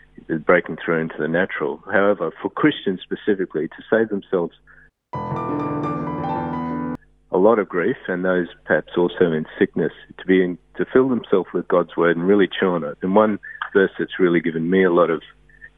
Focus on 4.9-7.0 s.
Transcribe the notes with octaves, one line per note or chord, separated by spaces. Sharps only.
E1 B5
E1
D6
D3
D6
D2
E2 D6
E2
B5
E2
G5
A5
E2
B3 B5
D3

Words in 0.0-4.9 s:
breaking through into the natural. However, for Christians specifically, to save themselves